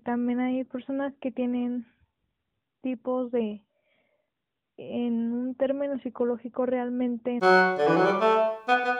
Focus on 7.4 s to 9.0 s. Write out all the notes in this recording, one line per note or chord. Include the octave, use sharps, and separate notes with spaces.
F#3
D3
E3
F#3
G3
A3
B3
B3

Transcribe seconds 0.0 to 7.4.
también hay personas que tienen tipos de, en un término psicológico realmente